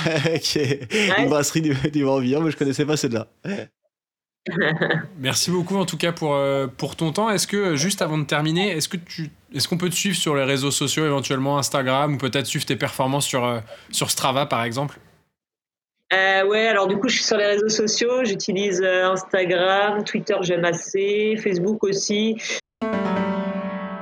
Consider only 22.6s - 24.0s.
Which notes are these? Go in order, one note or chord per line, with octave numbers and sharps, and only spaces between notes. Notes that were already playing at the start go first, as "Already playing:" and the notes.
A3
G3
F#3
G3